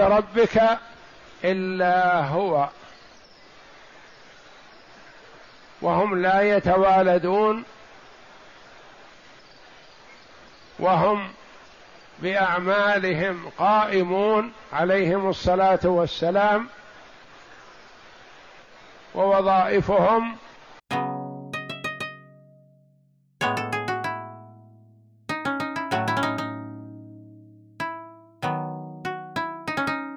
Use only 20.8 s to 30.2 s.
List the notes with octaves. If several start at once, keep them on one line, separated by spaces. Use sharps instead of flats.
C#3 F#3 B3 D#5
D#5
E5
D#5
D#5
A2 G#3 B3 C#5
A4
G#4
F#4
E4
D#4
C#4
D#4
E4
A2 F#3 A3 F#4
E4
C#4
D#4
D#4
E4
D#3 F#3 B3
F#4
E4
D#4
C#4
D#4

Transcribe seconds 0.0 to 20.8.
ربك إلا هو. وهم لا يتوالدون وهم بأعمالهم قائمون عليهم الصلاة والسلام. ووظائفهم